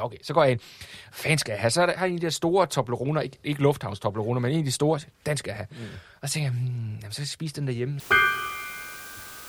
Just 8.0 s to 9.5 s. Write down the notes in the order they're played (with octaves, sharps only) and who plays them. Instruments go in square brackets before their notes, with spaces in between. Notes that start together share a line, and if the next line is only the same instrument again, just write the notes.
[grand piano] D6 D#6 F#6 G6 C7 D7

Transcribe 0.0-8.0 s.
Nå, Okay, så går jeg ind. Fanden skal jeg have? Så er der, har jeg en af de der store Tobleroner. Ikke, ikke lufthavns Tobleroner, men en af de store. Den skal jeg have. Mm. Og så tænker jeg, hmm, jamen, så skal jeg spise den derhjemme.